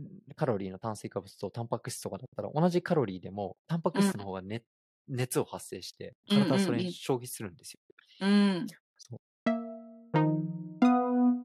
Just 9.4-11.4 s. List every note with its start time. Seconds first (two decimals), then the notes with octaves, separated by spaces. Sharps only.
9.46 A#3 E5
10.14 D#3 F3 D#4
10.82 B3 F5 D#6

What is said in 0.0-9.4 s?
カロリーの炭水化物とタンパク質とかだったら同じカロリーでもタンパク質の方が、ね熱を発生して体はそれに消費するんですよ。うん。